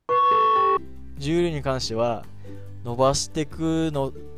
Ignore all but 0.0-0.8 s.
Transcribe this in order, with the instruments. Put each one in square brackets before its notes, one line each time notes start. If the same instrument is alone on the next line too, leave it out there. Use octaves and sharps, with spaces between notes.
[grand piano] B4 [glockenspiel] C#6
[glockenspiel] C#6
[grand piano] A4
[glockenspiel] C#6
[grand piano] G4 [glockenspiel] A6